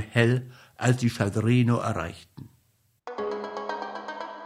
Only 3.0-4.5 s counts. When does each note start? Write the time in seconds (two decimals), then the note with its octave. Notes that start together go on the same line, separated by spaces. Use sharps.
3.07 B3
3.18 G#3 C#4
3.31 E4
3.44 E4
3.57 C#4
3.69 D#4
3.82 G4
3.95 E4
4.08 D#4
4.20 E4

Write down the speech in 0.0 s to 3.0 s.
hell, als sie Schadrino erreichten.